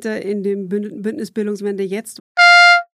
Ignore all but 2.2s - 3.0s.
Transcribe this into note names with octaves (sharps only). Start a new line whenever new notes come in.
F5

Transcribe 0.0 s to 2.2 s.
da in dem Bündnis Bildungswende jetzt,